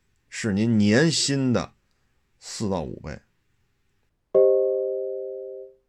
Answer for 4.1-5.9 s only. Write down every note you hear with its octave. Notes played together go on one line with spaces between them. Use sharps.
G4 C5 D#5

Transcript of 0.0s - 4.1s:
是您年薪的四到五倍。